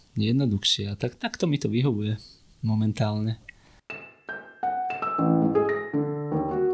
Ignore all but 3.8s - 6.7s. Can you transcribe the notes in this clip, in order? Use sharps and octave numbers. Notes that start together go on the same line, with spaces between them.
E7
G6
F#5
E7
E6
A1
G#2
G#4
A#6
D3
D#2
F#4